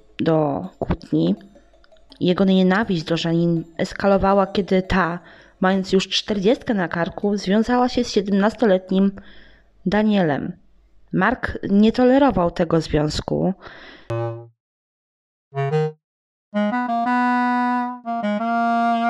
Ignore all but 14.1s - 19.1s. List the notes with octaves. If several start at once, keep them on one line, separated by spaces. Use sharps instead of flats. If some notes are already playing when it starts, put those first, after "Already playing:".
Already playing: A#2
C#3
D#3
G#3
B3
A#3
B3
A#3
G#3
A#3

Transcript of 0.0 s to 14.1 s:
do kłótni. Jego nienawiść do Żanin eskalowała, kiedy ta, mając już czterdziestkę na karku, związała się z siedemnastoletnim Danielem. Mark nie tolerował tego związku.